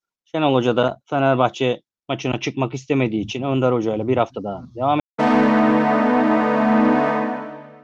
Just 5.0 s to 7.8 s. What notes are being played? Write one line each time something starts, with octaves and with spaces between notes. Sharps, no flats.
D3 A3 B3 D#4